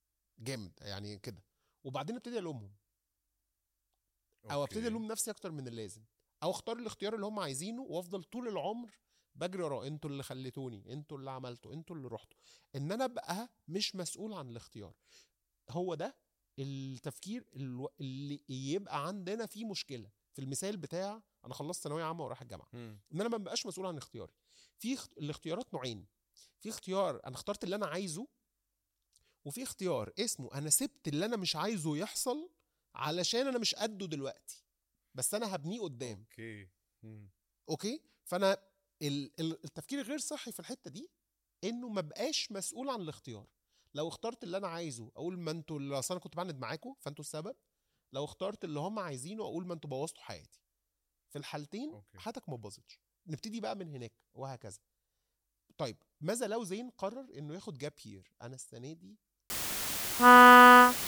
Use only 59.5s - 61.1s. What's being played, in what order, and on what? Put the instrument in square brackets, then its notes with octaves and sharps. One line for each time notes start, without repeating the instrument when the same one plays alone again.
[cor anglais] B3